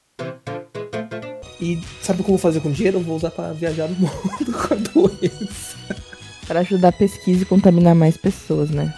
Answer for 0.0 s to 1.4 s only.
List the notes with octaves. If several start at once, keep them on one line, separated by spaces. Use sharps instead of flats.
C3 E3
D3 F3
E3 G#3
F3 A3
F3 A3
D4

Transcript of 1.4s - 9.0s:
E sabe o que eu vou fazer com dinheiro? Eu vou usar pra viajar no mundo com a doença. Pra ajudar a pesquisa e contaminar mais pessoas, né?